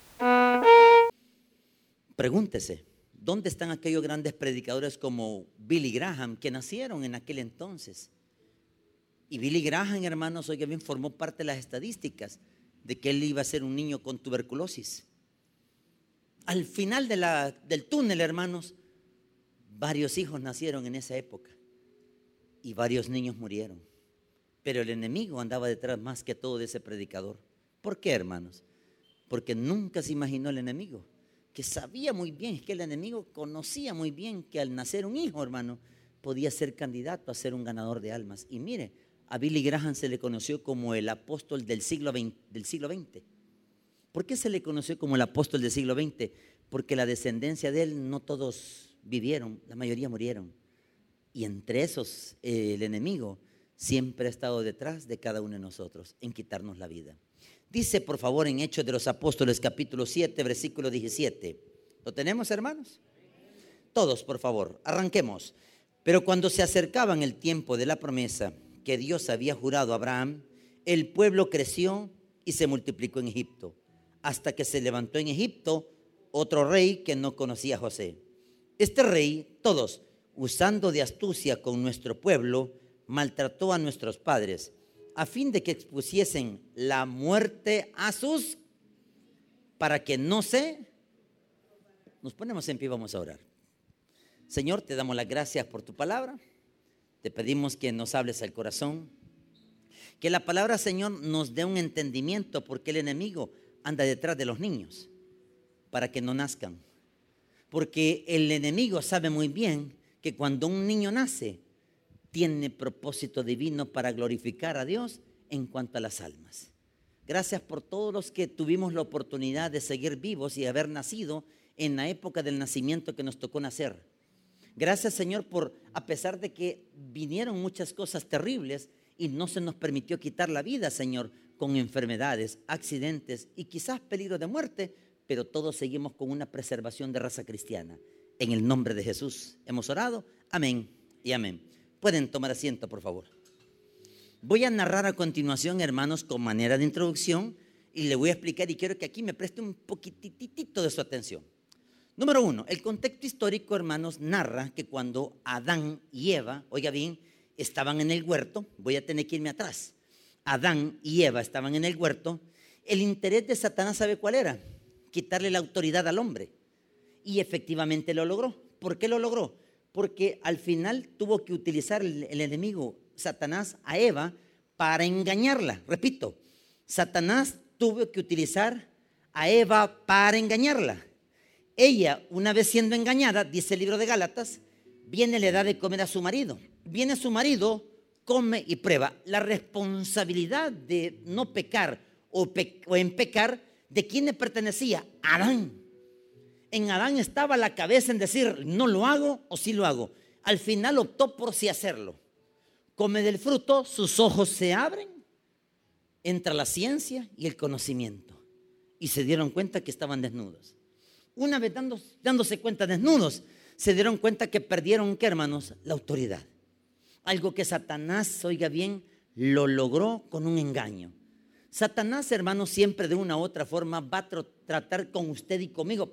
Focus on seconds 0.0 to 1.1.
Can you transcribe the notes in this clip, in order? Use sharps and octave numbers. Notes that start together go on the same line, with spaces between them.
B3
A#4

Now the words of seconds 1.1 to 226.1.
Pregúntese, ¿dónde están aquellos grandes predicadores como Billy Graham que nacieron en aquel entonces? Y Billy Graham, hermanos, hoy bien formó parte de las estadísticas de que él iba a ser un niño con tuberculosis. Al final del túnel, hermanos, Varios hijos nacieron en esa época y varios niños murieron. Pero el enemigo andaba detrás más que todo de ese predicador. ¿Por qué, hermanos? Porque nunca se imaginó el enemigo, que sabía muy bien, es que el enemigo conocía muy bien que al nacer un hijo, hermano, podía ser candidato a ser un ganador de almas. Y mire, a Billy Graham se le conoció como el apóstol del siglo XX. Del siglo XX. ¿Por qué se le conoció como el apóstol del siglo XX? Porque la descendencia de él no todos vivieron, la mayoría murieron. Y entre esos el enemigo siempre ha estado detrás de cada uno de nosotros en quitarnos la vida. Dice por favor en Hechos de los Apóstoles capítulo 7, versículo 17. ¿Lo tenemos hermanos? Todos por favor, arranquemos. Pero cuando se acercaban el tiempo de la promesa que Dios había jurado a Abraham, el pueblo creció y se multiplicó en Egipto, hasta que se levantó en Egipto otro rey que no conocía a José. Este rey, todos, usando de astucia con nuestro pueblo, maltrató a nuestros padres, a fin de que expusiesen la muerte a sus, para que no se... Nos ponemos en pie, vamos a orar. Señor, te damos las gracias por tu palabra. Te pedimos que nos hables al corazón. Que la palabra, Señor, nos dé un entendimiento porque el enemigo anda detrás de los niños para que no nazcan. Porque el enemigo sabe muy bien que cuando un niño nace, tiene propósito divino para glorificar a Dios en cuanto a las almas. Gracias por todos los que tuvimos la oportunidad de seguir vivos y haber nacido en la época del nacimiento que nos tocó nacer. Gracias Señor por, a pesar de que vinieron muchas cosas terribles y no se nos permitió quitar la vida, Señor, con enfermedades, accidentes y quizás peligro de muerte, pero todos seguimos con una preservación de raza cristiana. En el nombre de Jesús hemos orado. Amén y amén. Pueden tomar asiento, por favor. Voy a narrar a continuación, hermanos, con manera de introducción y le voy a explicar y quiero que aquí me preste un poquitito de su atención. Número uno, el contexto histórico, hermanos, narra que cuando Adán y Eva, oiga bien, estaban en el huerto, voy a tener que irme atrás, Adán y Eva estaban en el huerto, el interés de Satanás sabe cuál era, quitarle la autoridad al hombre. Y efectivamente lo logró. ¿Por qué lo logró? Porque al final tuvo que utilizar el, el enemigo, Satanás, a Eva para engañarla. Repito, Satanás tuvo que utilizar a Eva para engañarla. Ella, una vez siendo engañada, dice el libro de Gálatas, viene la edad de comer a su marido. Viene su marido, come y prueba. La responsabilidad de no pecar o, en pecar, ¿de quién le pertenecía? Adán. En Adán estaba la cabeza en decir, no lo hago o sí lo hago. Al final optó por sí hacerlo. Come del fruto, sus ojos se abren, entra la ciencia y el conocimiento. Y se dieron cuenta que estaban desnudos. Una vez dándose cuenta desnudos, se dieron cuenta que perdieron, ¿qué hermanos? La autoridad. Algo que Satanás, oiga bien, lo logró con un engaño. Satanás, hermanos, siempre de una u otra forma va a tratar con usted y conmigo,